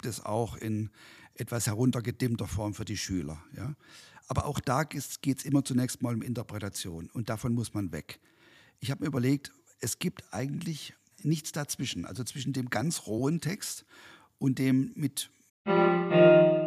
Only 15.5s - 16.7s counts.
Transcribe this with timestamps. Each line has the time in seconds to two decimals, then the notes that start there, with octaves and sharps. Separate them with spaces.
15.66 F3 G3
16.10 D#3 F3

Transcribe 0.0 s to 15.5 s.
es auch in etwas heruntergedimmter Form für die Schüler. Ja? Aber auch da geht es immer zunächst mal um Interpretation und davon muss man weg. Ich habe mir überlegt, es gibt eigentlich nichts dazwischen, also zwischen dem ganz rohen Text und dem mit